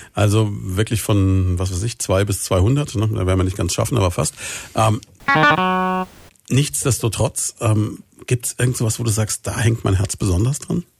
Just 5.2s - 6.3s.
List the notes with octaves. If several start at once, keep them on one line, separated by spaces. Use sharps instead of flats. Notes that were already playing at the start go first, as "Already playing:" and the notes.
C#4
D#3
D4
D#3
F#3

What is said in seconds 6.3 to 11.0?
nichtsdestotrotz, ähm, gibt es irgend sowas, wo du sagst, da hängt mein Herz besonders dran?